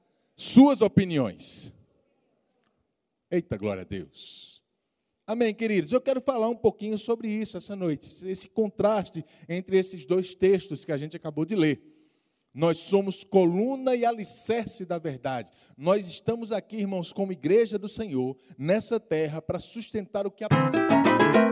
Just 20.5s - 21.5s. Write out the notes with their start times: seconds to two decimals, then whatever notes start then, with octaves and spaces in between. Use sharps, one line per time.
20.51 D3 E3 C4
20.74 E4 G4
20.89 D#2 C#4 E5 G#5 A#5
21.04 A#2 G3 C4 D#4 C#5 B5
21.19 D#2 D3 E4 G#4
21.34 A3 C4 A#4 B4 E5